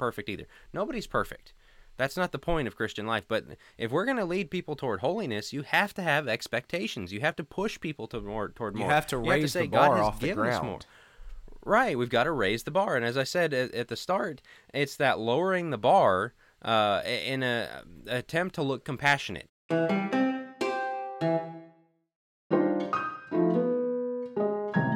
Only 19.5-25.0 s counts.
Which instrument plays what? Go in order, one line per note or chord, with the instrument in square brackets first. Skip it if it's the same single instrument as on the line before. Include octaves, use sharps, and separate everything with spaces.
[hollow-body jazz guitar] E3
G3
C4
[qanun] G4 C5
E3
[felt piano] G3 D4 D#4 F4 C5
D#6 G6
F3 A3 D#4 E4
B3
G#3 D#5
A1 C3 A#5 G#6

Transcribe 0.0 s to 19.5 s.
perfect either. Nobody's perfect. That's not the point of Christian life. But if we're going to lead people toward holiness, you have to have expectations. You have to push people to more toward more. You have to you raise have to say, the bar off the ground. Right, we've got to raise the bar, and as I said at, at the start, it's that lowering the bar uh, in a, a attempt to look compassionate.